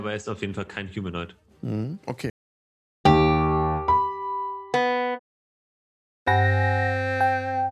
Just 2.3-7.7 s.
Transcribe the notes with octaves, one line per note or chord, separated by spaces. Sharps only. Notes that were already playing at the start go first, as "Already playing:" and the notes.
D#2 G4
B5
B3
G2 C4 F#5 G#5 A#6
G5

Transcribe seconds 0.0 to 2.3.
aber er ist auf jeden Fall kein Humanoid. Mhm. Okay.